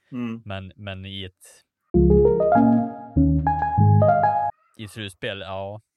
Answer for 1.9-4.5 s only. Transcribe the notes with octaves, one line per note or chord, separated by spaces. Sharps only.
C#2 C#3 F3 G#3 F4
G#4
A#4
D#5
F5
A#2 A#3 C#4 G#5
D#2 D#3 C#4
G#5
G#5
G#2 D#3 G#3
D#5
F5
G#5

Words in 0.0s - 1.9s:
Mm. men, men i ett,